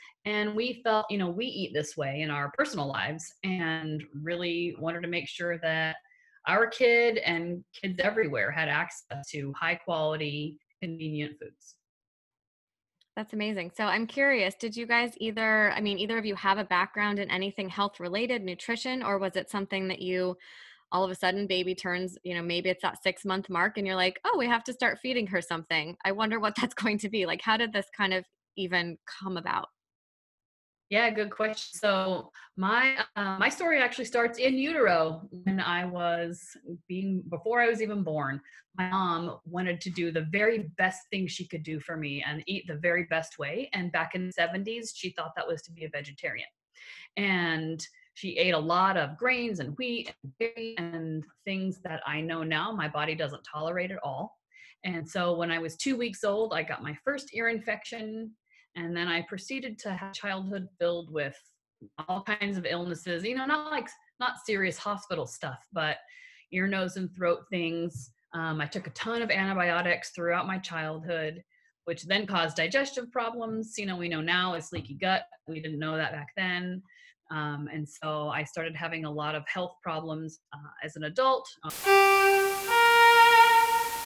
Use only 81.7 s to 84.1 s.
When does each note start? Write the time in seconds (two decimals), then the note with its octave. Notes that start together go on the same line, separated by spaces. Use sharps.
81.85 G4
82.69 A#4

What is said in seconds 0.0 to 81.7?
And we felt, you know, we eat this way in our personal lives and really wanted to make sure that our kid and kids everywhere had access to high quality, convenient foods. That's amazing. So I'm curious, did you guys either, I mean, either of you have a background in anything health related, nutrition, or was it something that you all of a sudden baby turns, you know, maybe it's that six month mark and you're like, oh, we have to start feeding her something. I wonder what that's going to be. Like, how did this kind of even come about? Yeah, good question. So my uh, my story actually starts in utero when I was being before I was even born. My mom wanted to do the very best thing she could do for me and eat the very best way. And back in the 70s, she thought that was to be a vegetarian. And she ate a lot of grains and wheat and and things that I know now my body doesn't tolerate at all. And so when I was two weeks old, I got my first ear infection and then I proceeded to have childhood filled with all kinds of illnesses, you know, not like not serious hospital stuff, but ear, nose, and throat things. Um, I took a ton of antibiotics throughout my childhood, which then caused digestive problems. You know, we know now it's leaky gut. We didn't know that back then. Um, and so I started having a lot of health problems uh, as an adult,